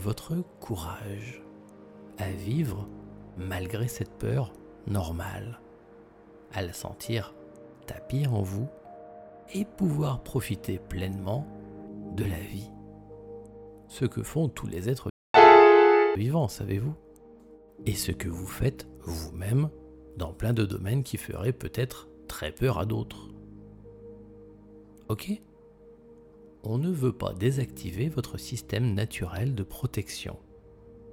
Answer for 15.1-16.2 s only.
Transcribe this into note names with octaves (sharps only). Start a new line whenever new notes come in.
F4 G#4 A4 E5 F#5 A5